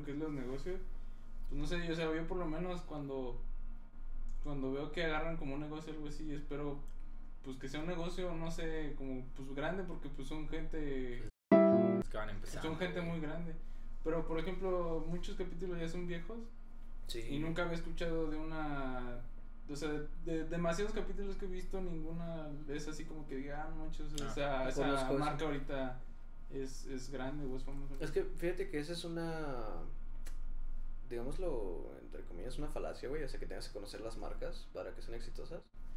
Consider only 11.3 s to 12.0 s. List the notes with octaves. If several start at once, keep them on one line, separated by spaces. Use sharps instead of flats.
G3 E4 E5
A#2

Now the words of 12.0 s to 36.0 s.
es que van empezando. son gente muy grande. Pero por ejemplo, muchos capítulos ya son viejos Sí. y nunca había escuchado de una. O sea, de, de demasiados capítulos que he visto, ninguna es así como que diga, ah, no manches, Ah, esa, no esa marca ahorita es, es grande o es famosa. Es que fíjate que esa es una, digámoslo, entre comillas, una falacia, güey. O sea, que tengas que conocer las marcas para que sean exitosas.